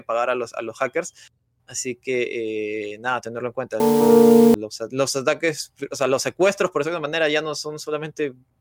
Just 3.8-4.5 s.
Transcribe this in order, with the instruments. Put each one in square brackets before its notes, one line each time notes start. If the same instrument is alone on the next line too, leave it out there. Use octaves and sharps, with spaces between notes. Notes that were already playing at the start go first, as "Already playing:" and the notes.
Already playing: [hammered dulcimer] D3 [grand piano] A#3
[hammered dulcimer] A#2 [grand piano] A#3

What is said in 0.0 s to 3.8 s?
pagar a los, a los hackers Así que, eh, nada, tenerlo en cuenta.